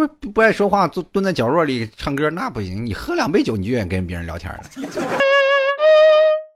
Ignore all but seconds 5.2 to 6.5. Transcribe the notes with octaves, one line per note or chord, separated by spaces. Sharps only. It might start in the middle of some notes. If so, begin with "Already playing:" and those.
Already playing: C#5
D#5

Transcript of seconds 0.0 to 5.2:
不不爱说话，坐蹲在角落里唱歌，那不行。你喝两杯酒，你就愿意跟别人聊天了。